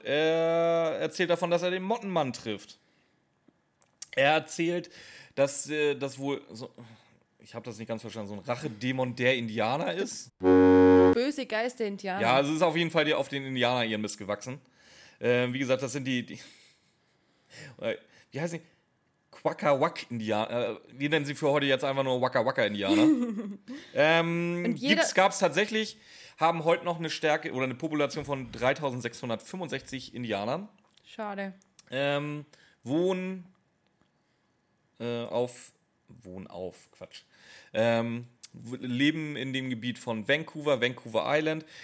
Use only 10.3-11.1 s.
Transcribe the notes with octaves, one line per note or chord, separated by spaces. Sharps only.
F#2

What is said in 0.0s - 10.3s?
Er erzählt davon, dass er den Mottenmann trifft. Er erzählt, dass äh, das wohl so, ich habe das nicht ganz verstanden, so ein Rachedämon der Indianer ist.